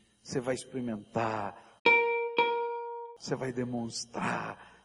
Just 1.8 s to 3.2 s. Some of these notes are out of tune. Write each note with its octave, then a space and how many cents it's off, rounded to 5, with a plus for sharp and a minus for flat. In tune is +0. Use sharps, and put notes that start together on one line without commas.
A#4 +10
A#4 +20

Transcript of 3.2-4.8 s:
você vai demonstrar,